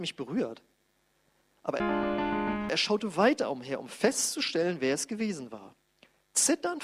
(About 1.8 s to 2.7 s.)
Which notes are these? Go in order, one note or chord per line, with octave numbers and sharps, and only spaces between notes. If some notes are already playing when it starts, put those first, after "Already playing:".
Already playing: G#3 F4
D4
D4
D4
G#3
G#3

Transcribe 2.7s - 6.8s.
er schaute weiter umher, um festzustellen, wer es gewesen war. Zitternd